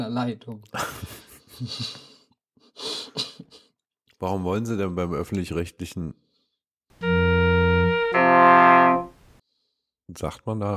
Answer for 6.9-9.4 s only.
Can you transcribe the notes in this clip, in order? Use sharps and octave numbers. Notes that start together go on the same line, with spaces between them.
F2 A#4
C3 F3 C4